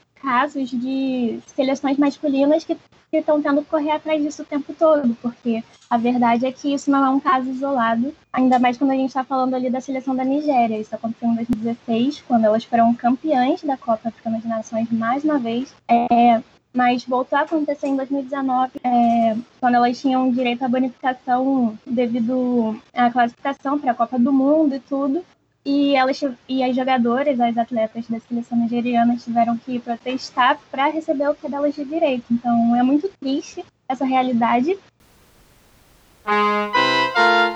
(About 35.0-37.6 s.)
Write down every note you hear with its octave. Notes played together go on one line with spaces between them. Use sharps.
G#3
C3 E4 B4 C5 B5
A3 F4 A#4 F5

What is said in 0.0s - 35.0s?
casos de seleções masculinas que estão tendo que correr atrás disso o tempo todo, porque a verdade é que isso não é um caso isolado, ainda mais quando a gente está falando ali da seleção da Nigéria. Isso aconteceu em 2016, quando elas foram campeãs da Copa Africana de Nações mais uma vez. É, mas voltou a acontecer em 2019, é, quando elas tinham direito à bonificação devido à classificação para a Copa do Mundo e tudo. E, elas, e as jogadoras, as atletas da seleção nigeriana tiveram que protestar para receber o que é delas de direito. Então é muito triste essa realidade.